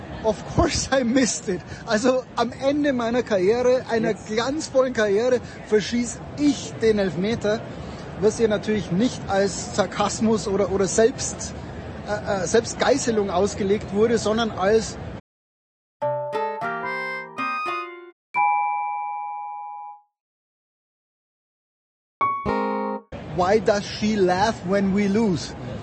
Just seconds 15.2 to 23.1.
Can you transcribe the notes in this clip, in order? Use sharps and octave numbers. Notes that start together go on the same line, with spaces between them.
C3 D5 A5
G#3 A4
E3 A#3 G4 F5 F6
C5 B5
A#3 C4 D#6
F4 F#4 F5
G#5 B5 D7
C#6
G#3 C4 A#4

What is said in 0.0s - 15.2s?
of course I missed it. Also am Ende meiner Karriere, einer glanzvollen Karriere, verschieß ich den Elfmeter, was ihr natürlich nicht als Sarkasmus oder, oder Selbst, äh, äh, Selbstgeißelung ausgelegt wurde, sondern als